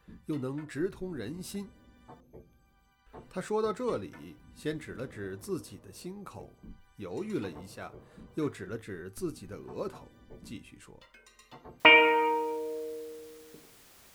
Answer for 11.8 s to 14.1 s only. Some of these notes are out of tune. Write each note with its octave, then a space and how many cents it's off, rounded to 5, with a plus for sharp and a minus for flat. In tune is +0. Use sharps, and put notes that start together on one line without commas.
D#4 +0 A#4 +5